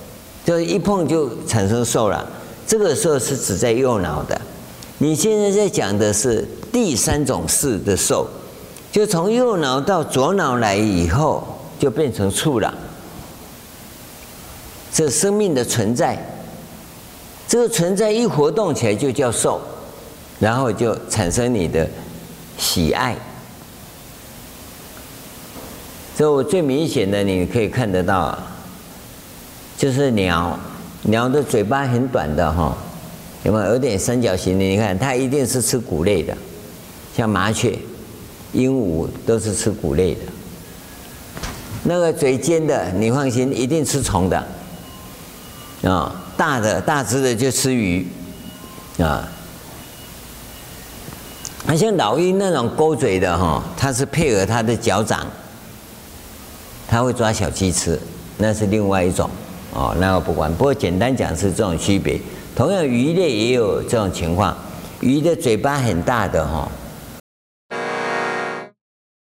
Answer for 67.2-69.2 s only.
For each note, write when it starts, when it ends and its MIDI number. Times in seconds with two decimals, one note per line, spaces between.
67.72 68.62 47
67.72 68.62 51
67.72 68.62 54
67.72 68.62 56
67.72 68.62 58
67.72 68.62 65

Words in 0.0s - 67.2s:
就一碰就产生受了。这个时候是指在右脑的。你现在在讲的是第三种式的受，就从右脑到左脑来以后，就变成触了。这生命的存在，这个存在一活动起来就叫受，然后就产生你的喜爱。这我最明显的你可以看得到，就是鸟，鸟的嘴巴很短的哈，有没有？有点三角形的？你看它一定是吃谷类的，像麻雀、鹦鹉都是吃谷类的。那个嘴尖的，你放心，一定吃虫的。啊，大的大只的就吃鱼，啊，还像老鹰那种勾嘴的哈，它是配合它的脚掌，它会抓小鸡吃，那是另外一种哦，那我不管。不过简单讲是这种区别。同样鱼类也有这种情况，鱼的嘴巴很大的哈，